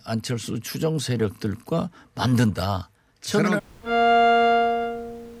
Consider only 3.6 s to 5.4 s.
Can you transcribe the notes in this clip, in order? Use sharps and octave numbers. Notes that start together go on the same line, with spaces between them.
A#3 F5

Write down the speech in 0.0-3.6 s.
안철수 추정 세력들과 만든다. 새로운